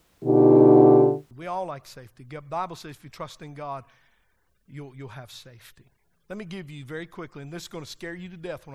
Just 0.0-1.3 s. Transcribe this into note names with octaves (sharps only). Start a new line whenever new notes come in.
B2 D3 D#4 F4 G4